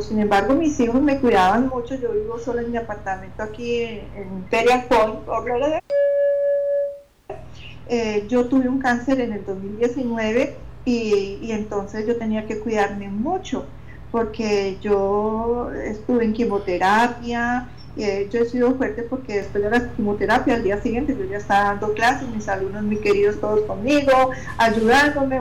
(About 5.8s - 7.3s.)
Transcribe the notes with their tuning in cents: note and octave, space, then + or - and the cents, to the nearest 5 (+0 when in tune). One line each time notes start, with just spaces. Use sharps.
C#5 +40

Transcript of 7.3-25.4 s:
eh, yo tuve un cáncer en el 2019 y, y entonces yo tenía que cuidarme mucho porque yo estuve en quimioterapia, eh, yo he sido fuerte porque después de la quimioterapia al día siguiente yo ya estaba dando clases, mis alumnos muy queridos todos conmigo, ayudándome,